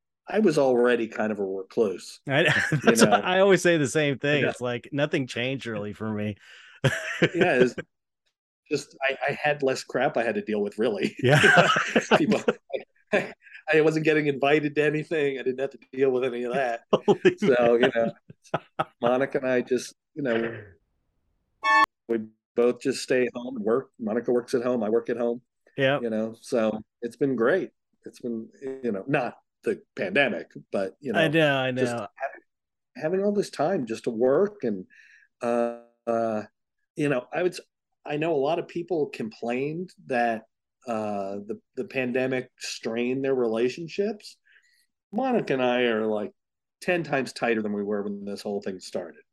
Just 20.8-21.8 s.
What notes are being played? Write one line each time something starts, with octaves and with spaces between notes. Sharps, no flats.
D#4 A5 C#6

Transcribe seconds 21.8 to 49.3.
we both just stay home and work. Monica works at home. I work at home. Yeah. You know, so it's been great. It's been, you know, not the pandemic, but, you know, I know, I know. Having, having, all this time just to work and, uh, uh, you know, I would, I know a lot of people complained that uh, the the pandemic strained their relationships. Monica and I are like 10 times tighter than we were when this whole thing started.